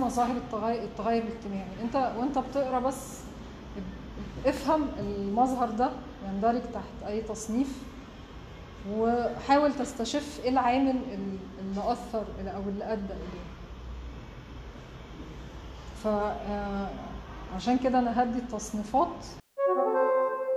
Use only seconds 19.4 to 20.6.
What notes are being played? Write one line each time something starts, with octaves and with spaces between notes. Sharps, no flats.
C#5
F#4
C4
A4
C5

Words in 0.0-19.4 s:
مظاهر التغير, الاجتماعي. انت وانت بتقرا بس افهم المظهر ده يندرج تحت أي تصنيف وحاول تستشف إيه العامل ال- اللي أثر أو اللي أدى إليه. عشان كده أنا هدي التصنيفات